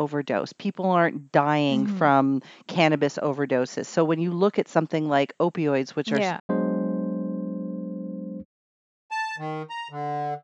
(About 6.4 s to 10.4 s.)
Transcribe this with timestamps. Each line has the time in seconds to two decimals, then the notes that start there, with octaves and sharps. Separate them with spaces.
6.49 F#3 G#3 B3 D4 C5
9.11 A5
9.38 D#3
9.70 A#5
9.90 D3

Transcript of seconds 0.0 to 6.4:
overdose. People aren't dying Mhm. from cannabis overdoses. So when you look at something like opioids, which are Yeah.